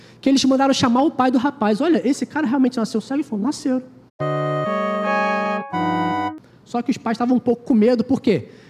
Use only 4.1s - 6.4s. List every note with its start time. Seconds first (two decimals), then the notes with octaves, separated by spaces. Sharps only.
4.20 D3 F#4 C5 D#5
4.66 G3 A3 C#5
5.04 C#5 G#5
5.73 G2 F3 D#4 F#5 B5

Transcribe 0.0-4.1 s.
que eles mandaram chamar o pai do rapaz. Olha, esse cara realmente nasceu cego? e falou, nasceu.